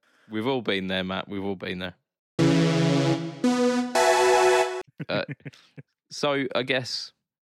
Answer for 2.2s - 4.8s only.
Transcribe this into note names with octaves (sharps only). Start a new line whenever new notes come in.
C#3 E3
B3
F#4 B4 E5 G#5 A5